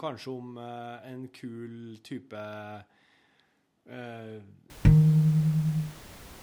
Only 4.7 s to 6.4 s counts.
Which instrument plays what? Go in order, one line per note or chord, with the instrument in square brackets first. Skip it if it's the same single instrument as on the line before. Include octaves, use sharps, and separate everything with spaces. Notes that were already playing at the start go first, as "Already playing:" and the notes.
[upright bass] D#3 E3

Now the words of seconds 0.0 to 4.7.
kanskje om uh, en kul type eh,